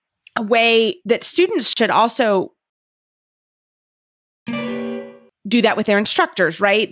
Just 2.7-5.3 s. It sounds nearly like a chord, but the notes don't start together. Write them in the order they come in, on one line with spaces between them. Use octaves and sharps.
A#3 D5 B4 C#5 G4